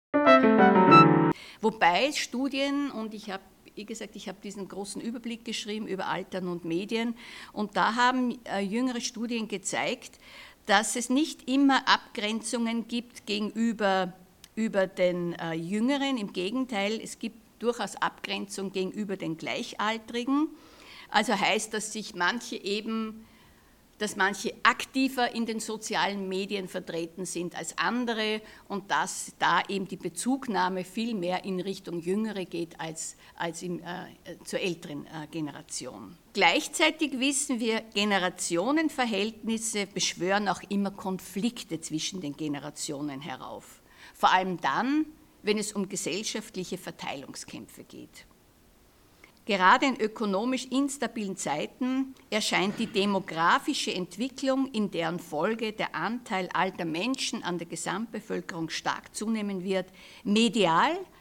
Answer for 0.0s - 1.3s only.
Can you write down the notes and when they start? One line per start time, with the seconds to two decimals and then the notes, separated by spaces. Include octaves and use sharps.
0.14 D4
0.26 C4 E5
0.43 A3
0.58 G3 F#5
0.75 F#3
0.87 D3
0.91 E3 E6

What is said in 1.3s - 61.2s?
Wobei Studien, und ich habe wie gesagt, ich habe diesen großen Überblick geschrieben über Altern und Medien und da haben äh, jüngere Studien gezeigt, dass es nicht immer Abgrenzungen gibt gegenüber über den äh, Jüngeren. Im Gegenteil, es gibt durchaus Abgrenzung gegenüber den Gleichaltrigen. Also heißt, dass sich manche eben, dass manche aktiver in den sozialen Medien vertreten sind als andere und dass da eben die Bezugnahme viel mehr in Richtung Jüngere geht als, als im, äh, zur älteren äh, Generation. Gleichzeitig wissen wir, Generationenverhältnisse beschwören auch immer Konflikte zwischen den Generationen herauf vor allem dann, wenn es um gesellschaftliche Verteilungskämpfe geht. Gerade in ökonomisch instabilen Zeiten erscheint die demografische Entwicklung, in deren Folge der Anteil alter Menschen an der Gesamtbevölkerung stark zunehmen wird, medial,